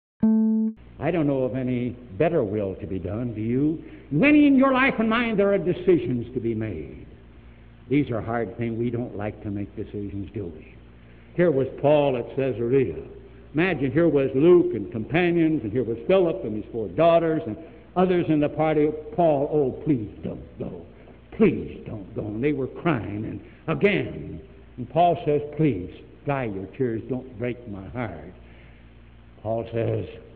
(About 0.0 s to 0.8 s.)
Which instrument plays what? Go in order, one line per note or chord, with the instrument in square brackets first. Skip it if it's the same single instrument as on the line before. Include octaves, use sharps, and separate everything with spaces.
[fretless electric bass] A3